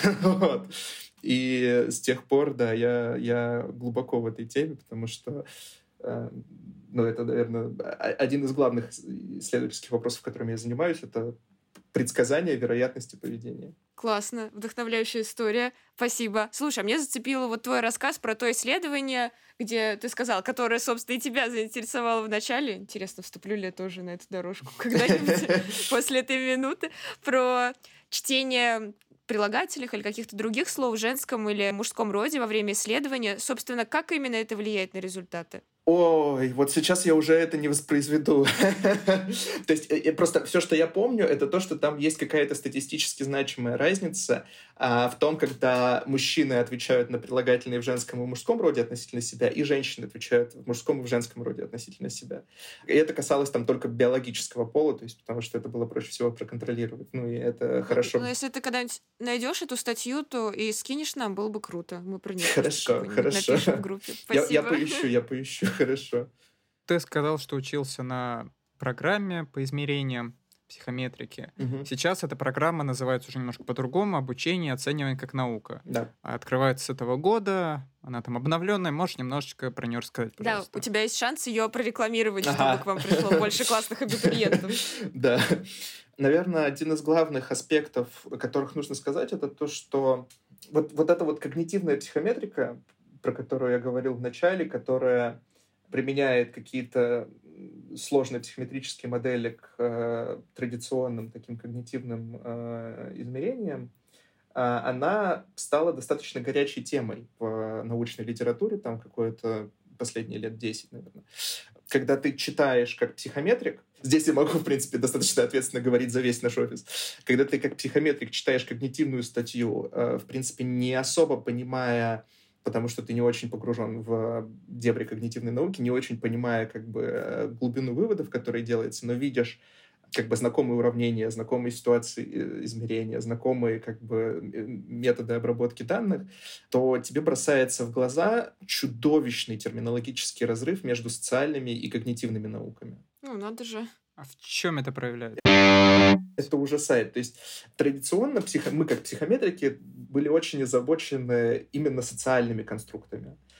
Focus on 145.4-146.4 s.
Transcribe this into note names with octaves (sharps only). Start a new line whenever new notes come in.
G3 D4